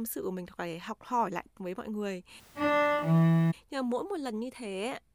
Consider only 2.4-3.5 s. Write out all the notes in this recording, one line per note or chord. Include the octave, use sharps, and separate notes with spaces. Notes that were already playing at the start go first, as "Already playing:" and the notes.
D4
E3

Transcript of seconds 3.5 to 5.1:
Nhưng mà mỗi một lần như thế